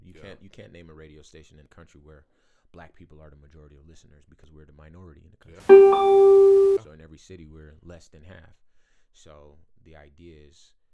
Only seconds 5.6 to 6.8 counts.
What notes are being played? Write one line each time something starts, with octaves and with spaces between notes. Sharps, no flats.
G4
D6